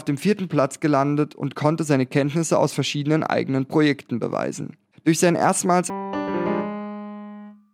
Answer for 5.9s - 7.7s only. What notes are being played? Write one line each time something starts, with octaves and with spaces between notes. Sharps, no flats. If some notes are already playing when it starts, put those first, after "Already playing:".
Already playing: G3
D4
G3
F3
G#3